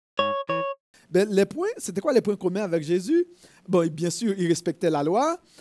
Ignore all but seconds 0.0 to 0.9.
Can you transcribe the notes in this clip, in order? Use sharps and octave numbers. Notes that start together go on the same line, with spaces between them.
G#2 C#5
E3 C#5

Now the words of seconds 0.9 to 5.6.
Ben, les points, c'était quoi les points communs avec Jésus? Bon, bien sûr, ils respectaient la loi.